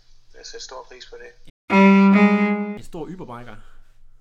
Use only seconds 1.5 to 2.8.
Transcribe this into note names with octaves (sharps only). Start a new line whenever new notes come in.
G3
G#3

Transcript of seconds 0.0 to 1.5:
jeg sætter stor pris på det.